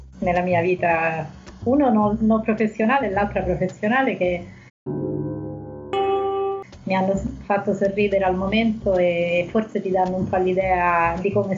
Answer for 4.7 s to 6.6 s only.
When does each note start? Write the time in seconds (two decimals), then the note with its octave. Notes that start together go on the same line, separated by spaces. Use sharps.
4.86 D2 G#2
5.93 G4